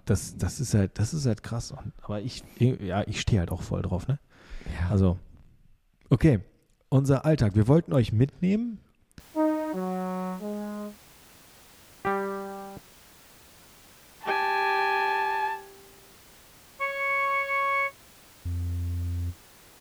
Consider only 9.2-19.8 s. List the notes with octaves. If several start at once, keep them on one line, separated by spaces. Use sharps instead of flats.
D#4
F#3
G#3
G3 G4
G4 G#5 A5
C#5 C#6
F2